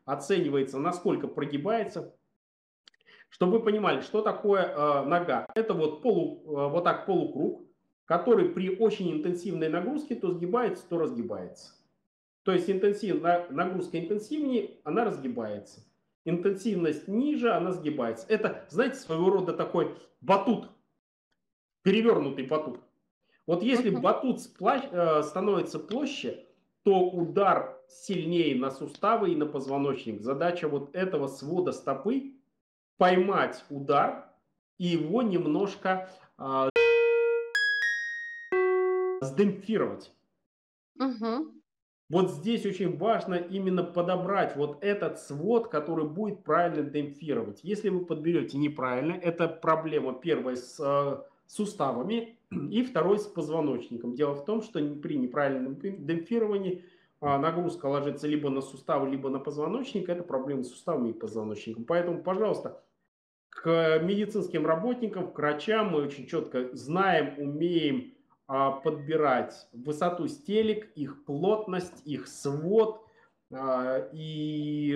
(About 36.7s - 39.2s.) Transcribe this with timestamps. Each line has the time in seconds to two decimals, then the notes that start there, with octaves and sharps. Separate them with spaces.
36.76 A#4
37.55 G#6
37.82 A#6
38.52 F#4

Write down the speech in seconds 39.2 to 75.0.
сдемпфировать. Угу. Вот здесь очень важно именно подобрать вот этот свод, который будет правильно демпфировать. Если вы подберете неправильно, это проблема первая с э, суставами и второй с позвоночником. Дело в том, что при неправильном демпфировании нагрузка ложится либо на суставы, либо на позвоночник, это проблемы с суставами и позвоночником. Поэтому, пожалуйста, к медицинским работникам, к врачам мы очень четко знаем, умеем а, подбирать высоту стелек, их плотность, их свод. А, и